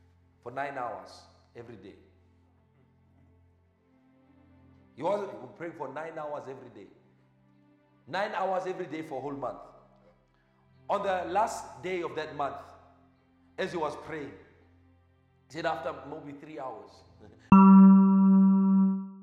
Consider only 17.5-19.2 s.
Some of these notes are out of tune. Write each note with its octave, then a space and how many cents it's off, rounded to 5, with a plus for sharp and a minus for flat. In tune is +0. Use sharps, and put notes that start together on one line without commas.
G3 -25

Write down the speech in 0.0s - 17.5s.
for nine hours every day. He was praying for nine hours every day. Nine hours every day for a whole month. On the last day of that month, as he was praying, said, after maybe three hours,